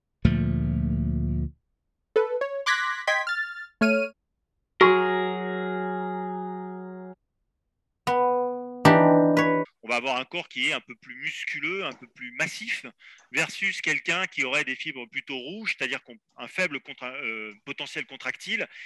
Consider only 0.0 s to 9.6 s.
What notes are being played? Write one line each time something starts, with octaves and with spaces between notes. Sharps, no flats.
D2 A#2 F3 A3
A4 B4
C#5
C6 D6 F#6 G#6 A#6 B6
D#5 G5 C6 G#6 B6
F6 A6
A3 C#5 F6 D#7
F#3 F#4 G#4 A#4 C#6
B3
E3 D4 D#4 G4
B4 C#5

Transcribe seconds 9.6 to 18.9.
on va avoir un corps qui est un peu plus musculeux, un peu plus massif, versus quelqu'un qui aurait des fibres plutôt rouges, c'est-à-dire un faible euh, potentiel contractile,